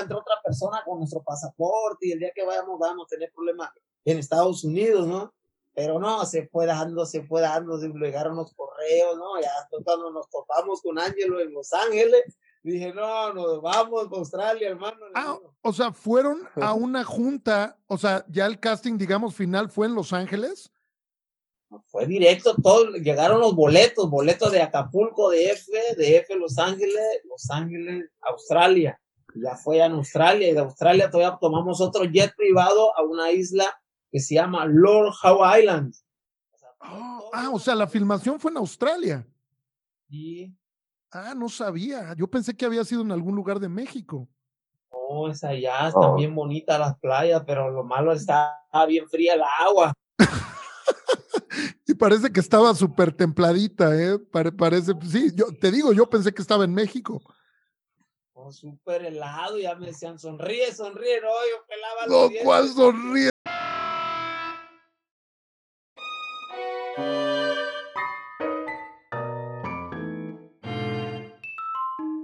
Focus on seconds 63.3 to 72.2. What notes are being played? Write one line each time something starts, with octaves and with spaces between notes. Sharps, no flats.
E4 F5
D#6
F#4 B4 F#5
C#3 B4 D5 G6
B5 C#6 D#6 A6 A#6 C7
D#4 A#4 B4 C#5 D#5
A5 B6
B2 A#4 D5 A#5 D#6 A6
F2 B5 D6 C#7 D7
E3 A3 B3 D#4 E4 G#6
G#2 B2 D3 F4 G6
E7
E6
C6
D#4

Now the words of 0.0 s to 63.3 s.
entrar otra persona con nuestro pasaporte y el día que vayamos vamos a tener problemas en Estados Unidos, ¿no? Pero no, se fue dando, se fue dando, se llegaron los correos, ¿no? Ya cuando nos topamos con Ángelo en Los Ángeles, dije, no, nos vamos a Australia, hermano. Ah, o sea, fueron a una junta, o sea, ya el casting, digamos, final fue en Los Ángeles fue directo, todo, llegaron los boletos, boletos de Acapulco, de F, de F Los Ángeles, Los Ángeles, Australia. Ya fue en Australia y de Australia todavía tomamos otro jet privado a una isla que se llama Lord Howe Island. O sea, Oh, ah, o sea, la filmación fue en Australia. Sí. Ah, no sabía. Yo pensé que había sido en algún lugar de México. No, es allá, están bien bonitas las playas, pero lo malo está bien fría el agua. Y parece que estaba súper templadita, ¿eh? parece, sí, yo te digo, yo pensé que estaba en México. Oh, súper helado, ya me decían, sonríe, sonríe, no, yo pelaba los No, ¿cuál sonríe?